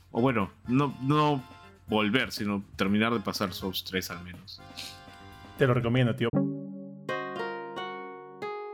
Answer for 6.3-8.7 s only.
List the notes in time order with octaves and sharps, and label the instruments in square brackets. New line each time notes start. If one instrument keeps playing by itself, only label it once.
[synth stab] D3 G3 C#4
[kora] F#4 C5 D#5
F4 A#4
F#4 F#5
G#4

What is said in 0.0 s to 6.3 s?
O bueno, no, no volver, sino terminar de pasar Souls 3 al menos. Te lo recomiendo, tío.